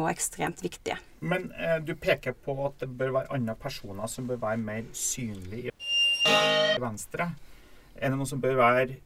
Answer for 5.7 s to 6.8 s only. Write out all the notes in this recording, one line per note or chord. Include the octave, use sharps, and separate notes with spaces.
F7
D#3 G#3 C4 D#5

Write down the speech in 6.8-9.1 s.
i Venstre. Er det noen som bør være